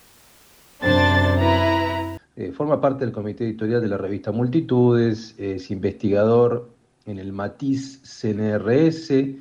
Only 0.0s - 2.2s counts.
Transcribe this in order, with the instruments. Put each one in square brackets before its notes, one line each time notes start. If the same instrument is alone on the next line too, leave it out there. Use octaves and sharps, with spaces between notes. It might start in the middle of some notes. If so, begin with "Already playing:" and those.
[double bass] F#2 C3 [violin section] D4 C5 A6
[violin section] E4 B4 A#5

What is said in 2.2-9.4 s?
eh, forma parte del comité editorial de la revista Multitudes, es investigador en el Matiz CNRS,